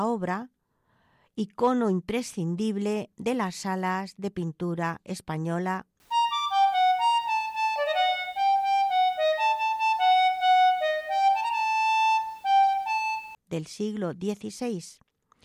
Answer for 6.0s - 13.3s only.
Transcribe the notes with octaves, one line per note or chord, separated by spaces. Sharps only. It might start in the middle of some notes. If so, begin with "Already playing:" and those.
A#5
D6
G5
F#5
A#5
A5
A5
D5
D#5
F#5
G5
G5
F#5
D#5
A5
A5
A5
F#5
F#5
D#5
G5
A5
A#5
A5
G5
A5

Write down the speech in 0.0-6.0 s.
obra icono imprescindible de las salas de pintura española